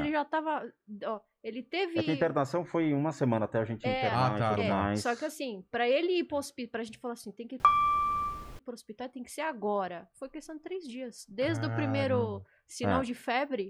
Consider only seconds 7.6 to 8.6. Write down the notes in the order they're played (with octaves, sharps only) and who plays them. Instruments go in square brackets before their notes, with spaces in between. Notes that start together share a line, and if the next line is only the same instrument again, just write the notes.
[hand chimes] D6